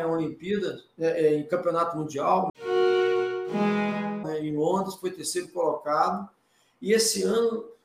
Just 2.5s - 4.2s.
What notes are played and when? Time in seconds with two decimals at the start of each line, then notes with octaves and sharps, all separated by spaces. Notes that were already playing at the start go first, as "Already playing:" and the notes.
2.60 F#4 A#4
3.47 E3 G#3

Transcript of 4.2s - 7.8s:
né, em Londres, foi terceiro colocado. E esse ano